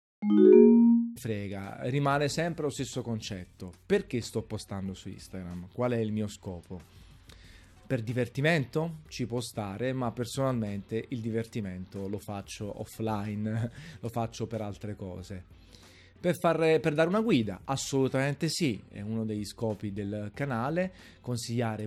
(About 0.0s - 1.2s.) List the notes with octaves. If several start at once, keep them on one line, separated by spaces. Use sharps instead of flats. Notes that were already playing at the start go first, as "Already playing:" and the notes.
G#3
D#4
F#4
G#4
A#3